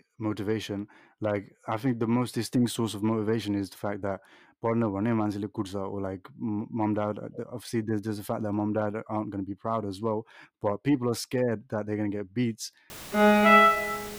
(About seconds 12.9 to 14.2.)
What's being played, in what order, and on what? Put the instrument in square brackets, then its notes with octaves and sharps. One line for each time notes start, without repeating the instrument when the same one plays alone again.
[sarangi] G#3
[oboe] E5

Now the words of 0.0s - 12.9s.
motivation. Like I think the most distinct source of motivation is the fact that partner one manzili kursa or like mom dad. Uh, obviously, there's there's the fact that mom dad aren't going to be proud as well. But people are scared that they're going to get beats,